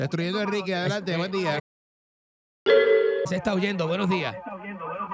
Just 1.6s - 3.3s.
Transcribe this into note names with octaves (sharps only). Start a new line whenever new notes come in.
G4 A4 A#4 C#5